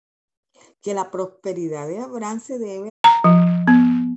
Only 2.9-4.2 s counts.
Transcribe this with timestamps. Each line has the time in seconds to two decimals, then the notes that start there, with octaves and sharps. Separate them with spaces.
3.04 A#5
3.24 F3
3.68 B3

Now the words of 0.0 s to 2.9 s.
que la prosperidad de Abraham se debe